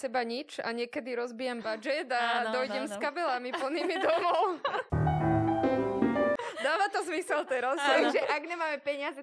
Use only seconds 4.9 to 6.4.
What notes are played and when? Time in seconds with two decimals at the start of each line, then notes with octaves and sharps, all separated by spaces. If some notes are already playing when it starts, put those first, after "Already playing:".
4.92 D#1
5.07 F#5
5.20 A2
5.35 E4
5.47 G5
5.63 C4
5.77 G3
6.02 A#3
6.15 D5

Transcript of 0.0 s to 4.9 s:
seba nič a niekedy rozbijem budget a áno, dojdem áno. s kabelami plnými domov.